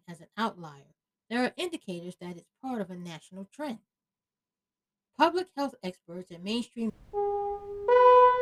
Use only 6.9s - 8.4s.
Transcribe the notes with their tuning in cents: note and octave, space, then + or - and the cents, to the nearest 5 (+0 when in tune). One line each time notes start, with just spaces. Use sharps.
G#4 -40
B4 +15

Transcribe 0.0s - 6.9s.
as an outlier, there are indicators that it's part of a national trend. Public health experts and mainstream